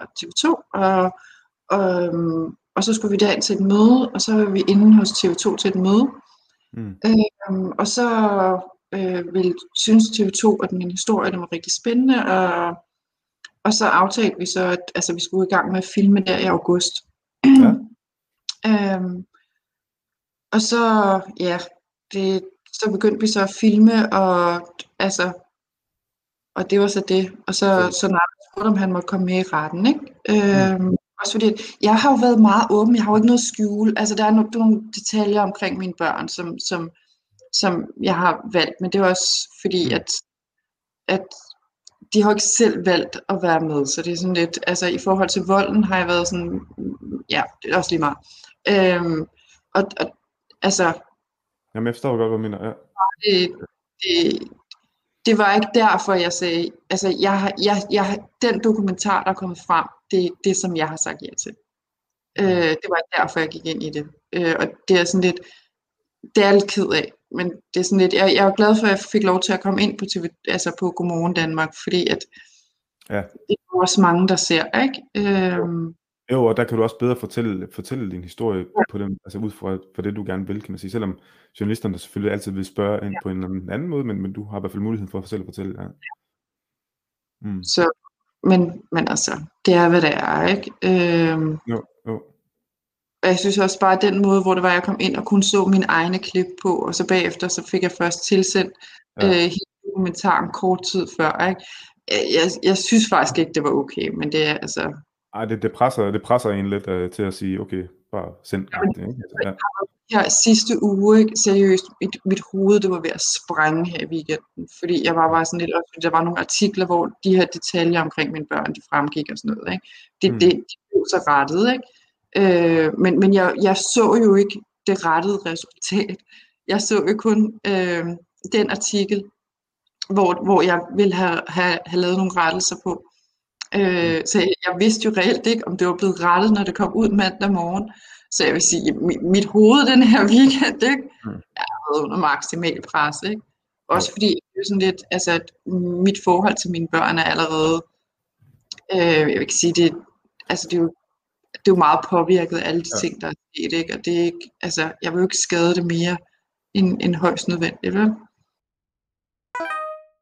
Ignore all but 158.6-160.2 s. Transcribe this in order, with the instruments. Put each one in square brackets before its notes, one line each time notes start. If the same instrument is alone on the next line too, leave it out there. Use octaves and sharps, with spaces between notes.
[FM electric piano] B4
E4
G5
D#5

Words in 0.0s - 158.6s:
TV2, og, og, øhm, og så skulle vi derind til et møde, og så var vi inde hos TV2 til et møde. Mm. Øhm, og så øh, ville, synes TV2, at min historie den var rigtig spændende, og, og så aftalte vi så, at altså, vi skulle i gang med at filme der i august. Ja. øhm, og så, ja, det, så begyndte vi så at filme, og altså, og det var så det. Og så, Så- så når jeg spurgte, om han måtte komme med i retten, ikke? Øhm, også fordi, jeg har jo været meget åben, jeg har jo ikke noget at skjule. Altså, der er nogle, nogle detaljer omkring mine børn, som, som, som jeg har valgt, men det er også fordi, Mm. at, at de har ikke selv valgt at være med, så det er sådan lidt, altså i forhold til volden har jeg været sådan, ja, det er også lige meget. Øhm, og, og altså, Jamen, jeg forstår godt, hvad du mener. Ja. det, det, det var ikke derfor, jeg sagde, altså jeg, jeg, jeg, den dokumentar, der er kommet frem, det er det, som jeg har sagt ja til. Øh, det var ikke derfor, jeg gik ind i det. Øh, og det er sådan lidt, det er lidt ked af, men det er sådan lidt, jeg, jeg er glad for, at jeg fik lov til at komme ind på, TV, altså på Godmorgen Danmark, fordi at Ja. det er også mange, der ser, ikke? Øhm, Jo, og der kan du også bedre fortælle, fortælle din historie på dem, altså ud fra, fra det, du gerne vil, kan man sige. Selvom journalisterne selvfølgelig altid vil spørge ind på en eller anden, måde, men, men du har i hvert fald muligheden for at selv fortælle. Ja. Mm. så, men, men altså, det er, hvad det er, ikke? Øhm, Jo, jo. Og jeg synes også bare, at den måde, hvor det var, jeg kom ind og kun så mine egne klip på, og så bagefter, så fik jeg først tilsendt Ja. ja. øh, hele dokumentaren kort tid før. Ikke? Jeg, jeg, jeg synes faktisk ikke, det var okay, men det er altså... Ej, det, det, presser, det presser en lidt uh, til at sige, okay, bare send det, ikke? Ja. Her sidste uge, ikke? seriøst, mit, mit hoved, det var ved at sprænge her i weekenden, fordi jeg var bare sådan lidt, også, der var nogle artikler, hvor de her detaljer omkring mine børn, de fremgik og sådan noget. Ikke? Det, Mm. det, det blev så rettet, ikke? Øh, men men jeg, jeg så jo ikke det rettede resultat. Jeg så jo kun øh, den artikel, hvor, hvor jeg ville have, have, have lavet nogle rettelser på. Øh, så jeg, jeg vidste jo reelt ikke, om det var blevet rettet, når det kom ud mandag morgen. Så jeg vil sige, mit, mit hoved den her weekend, ikke, Mm. er været under maksimal pres. Ikke? Også fordi det er sådan lidt, altså, at mit forhold til mine børn er allerede, øh, jeg vil ikke sige, det, altså, det er jo det er jo meget påvirket af alle de Ja. ting, der er sket, ikke? Og det er ikke, altså, jeg vil jo ikke skade det mere end, end højst nødvendigt, vel?